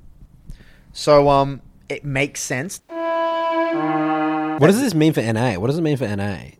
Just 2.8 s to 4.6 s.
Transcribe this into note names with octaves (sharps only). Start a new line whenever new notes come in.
E4
D#3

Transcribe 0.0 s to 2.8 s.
So, um, it makes sense.